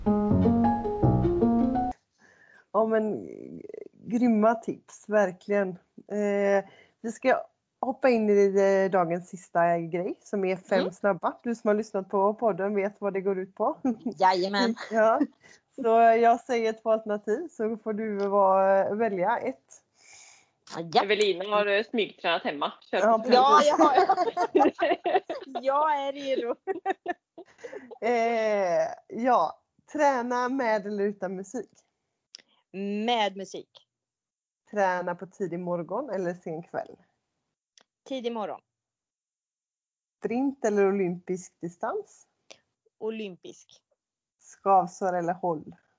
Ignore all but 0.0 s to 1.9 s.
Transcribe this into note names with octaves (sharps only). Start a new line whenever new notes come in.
G#3
F#2
A#3
G#5
G#4
B1
F4
A#3
C4
F#5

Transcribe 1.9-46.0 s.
Ja men grymma tips, verkligen. Eh, vi ska hoppa in i eh, dagens sista grej som är fem mm. snabba. Du som har lyssnat på podden vet vad det går ut på. Jajamän. ja. Så jag säger två alternativ så får du välja ett. Ja. Evelina har smygtränat hemma. Ja, ja, jag, har. jag är redo. eh, ja, träna med eller utan musik? Med musik. Träna på tidig morgon eller sen kväll? Tidig morgon. Sprint eller olympisk distans? Olympisk. Skavsår eller håll?